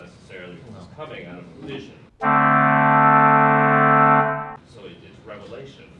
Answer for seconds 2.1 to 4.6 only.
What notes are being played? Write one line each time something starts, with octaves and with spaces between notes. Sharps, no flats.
D3 A3 C4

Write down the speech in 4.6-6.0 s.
So it, it's revelation.